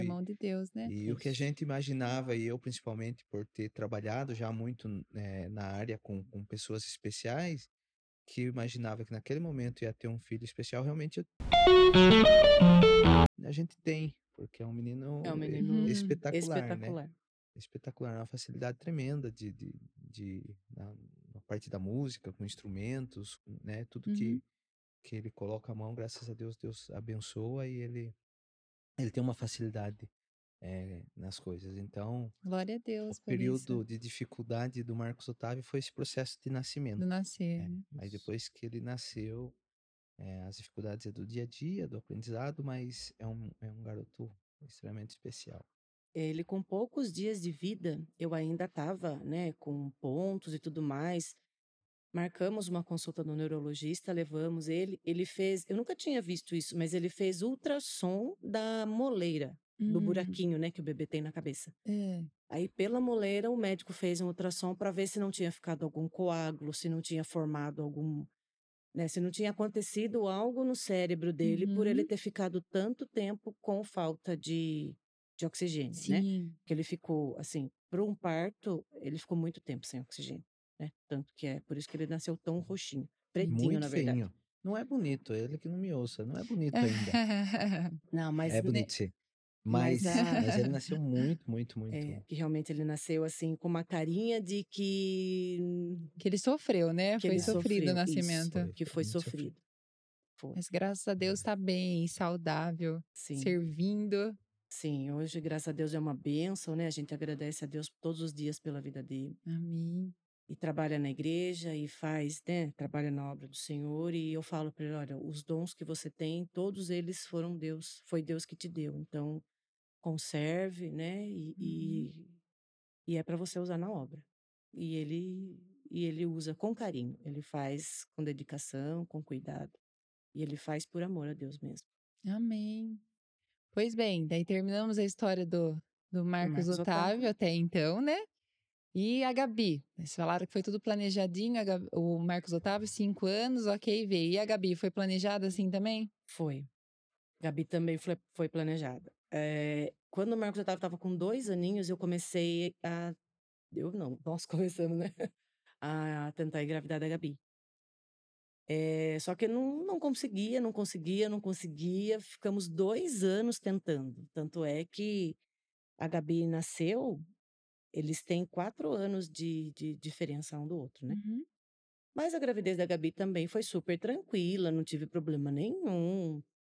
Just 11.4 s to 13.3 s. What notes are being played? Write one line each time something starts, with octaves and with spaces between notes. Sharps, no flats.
F5
F#4
F#3
A3
D#5
D5
F3
A4
E2